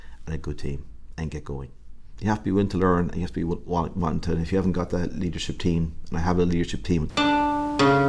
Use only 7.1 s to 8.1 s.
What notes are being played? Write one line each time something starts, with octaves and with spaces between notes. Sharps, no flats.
D4
C#3